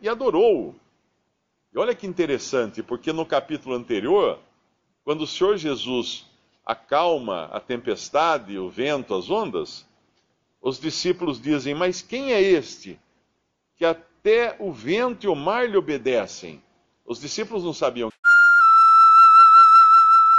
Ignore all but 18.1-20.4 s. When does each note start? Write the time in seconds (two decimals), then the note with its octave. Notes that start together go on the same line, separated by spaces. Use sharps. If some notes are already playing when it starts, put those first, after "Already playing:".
18.25 F6
18.61 E6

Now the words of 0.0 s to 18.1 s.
e adorou-o. E olha que interessante, porque no capítulo anterior, quando o Senhor Jesus acalma a tempestade, o vento, as ondas, os discípulos dizem: Mas quem é este que até o vento e o mar lhe obedecem? Os discípulos não sabiam